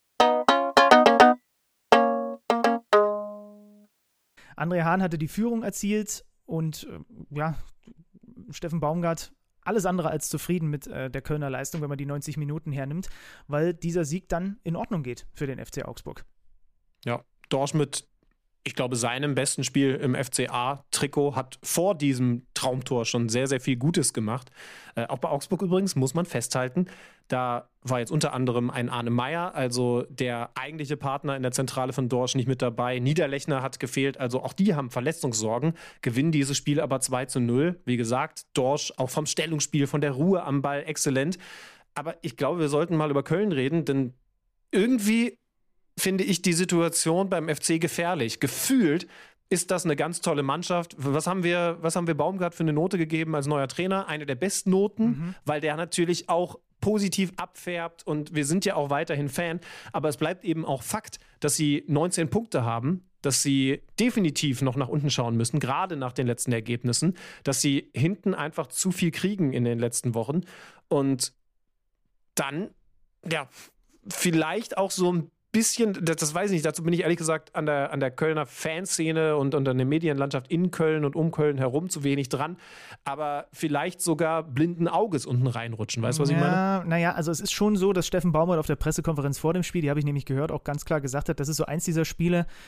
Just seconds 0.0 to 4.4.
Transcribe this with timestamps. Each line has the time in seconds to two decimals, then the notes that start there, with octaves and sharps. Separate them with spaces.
0.20 B3 D#4
0.48 C#4 F4
0.77 C#4 F4
0.91 B3 D#4
1.06 A#3 C#4
1.20 B3 D#4
1.92 A#3 C#4
2.50 A#3
2.64 A#3 C#4
2.93 G#3